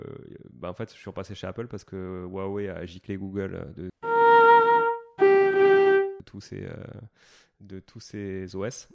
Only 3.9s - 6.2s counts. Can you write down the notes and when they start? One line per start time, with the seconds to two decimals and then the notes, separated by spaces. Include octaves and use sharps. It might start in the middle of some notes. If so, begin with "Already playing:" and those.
4.07 A#4
5.19 G4
5.56 G4